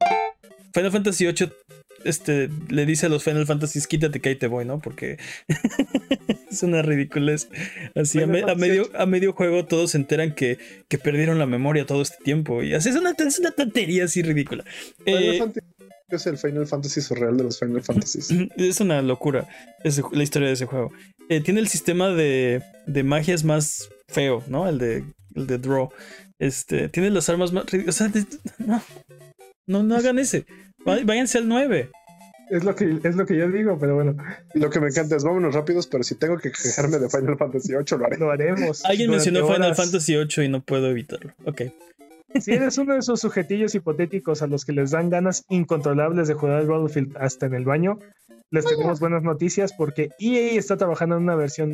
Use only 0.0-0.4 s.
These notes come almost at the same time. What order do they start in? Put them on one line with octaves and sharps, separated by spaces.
F5 G5 A4